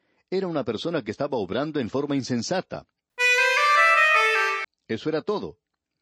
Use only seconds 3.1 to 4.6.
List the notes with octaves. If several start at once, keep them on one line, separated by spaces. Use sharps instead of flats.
B4
C5
D5
E5
D#5
A4
G4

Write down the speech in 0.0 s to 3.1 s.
Era una persona que estaba obrando en forma insensata.